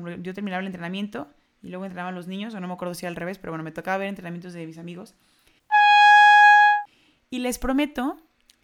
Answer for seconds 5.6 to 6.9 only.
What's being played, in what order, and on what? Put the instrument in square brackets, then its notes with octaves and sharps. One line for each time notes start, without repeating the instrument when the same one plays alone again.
[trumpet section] G#5